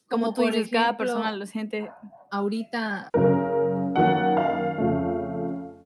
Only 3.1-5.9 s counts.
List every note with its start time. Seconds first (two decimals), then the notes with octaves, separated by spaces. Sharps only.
3.14 F#1 F#2 C#3 A#4
3.96 F#2 D#3 A#3 F#5
4.37 F5
4.78 F2 C#3 A3